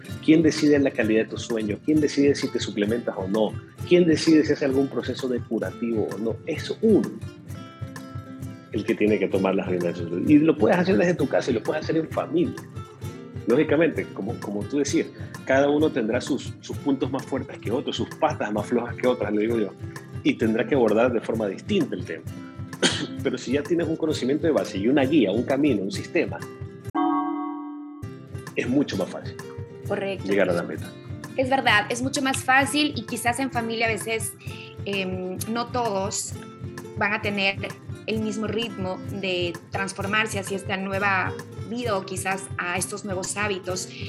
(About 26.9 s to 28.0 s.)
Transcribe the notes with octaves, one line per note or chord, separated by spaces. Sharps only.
D4 E4 F#5 C#6 D#6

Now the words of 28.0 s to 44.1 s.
es mucho más fácil Correcto. llegar a la meta. Es verdad, es mucho más fácil y quizás en familia a veces em, no todos van a tener el mismo ritmo de transformarse hacia esta nueva vida o quizás a estos nuevos hábitos.